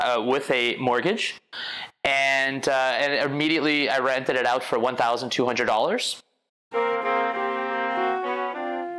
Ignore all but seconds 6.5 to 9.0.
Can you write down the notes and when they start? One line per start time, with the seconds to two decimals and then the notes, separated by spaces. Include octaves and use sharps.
6.73 A#3 C4 A#4
7.03 A#3 C4 G#4
7.33 A#3 C4 G4
7.93 F#4
8.23 B3 C#4
8.53 C4 D4 F4